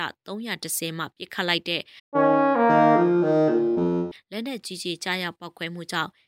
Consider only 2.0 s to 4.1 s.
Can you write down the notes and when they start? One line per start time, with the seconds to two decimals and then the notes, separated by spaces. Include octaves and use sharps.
2.15 D#3 C#4
2.56 A#3
2.69 D#3
2.96 F3
3.22 D#3
3.49 A#2
3.77 F2